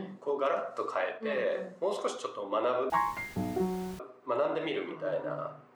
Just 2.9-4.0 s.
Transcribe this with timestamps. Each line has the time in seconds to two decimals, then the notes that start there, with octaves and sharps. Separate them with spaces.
2.92 G#5 A#5 C6 C#6 G#6 A#6
3.17 C7
3.36 B1
3.56 F#3 F#4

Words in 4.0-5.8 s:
ぶ学んでみるみたいな